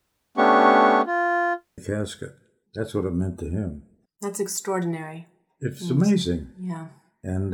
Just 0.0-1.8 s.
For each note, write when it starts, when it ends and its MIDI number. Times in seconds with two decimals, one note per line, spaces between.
0.37 1.01 57
0.37 1.01 59
0.37 1.01 61
0.37 1.01 62
0.37 1.01 67
0.37 1.01 85
1.07 1.53 65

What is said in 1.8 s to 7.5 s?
casket. That's what it meant to him. That's extraordinary. It's amazing. Yeah. And